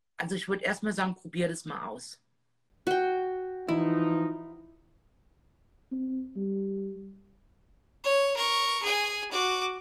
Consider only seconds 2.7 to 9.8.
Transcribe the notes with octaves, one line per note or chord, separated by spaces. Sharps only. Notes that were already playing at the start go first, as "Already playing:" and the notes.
F#4 G5
E3 F3 D#4 E4
C4
G3
C#5
A#4 C#6
G#4 G#5
F#4 D6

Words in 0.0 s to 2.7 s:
Also ich würde erstmal sagen, probier das mal aus.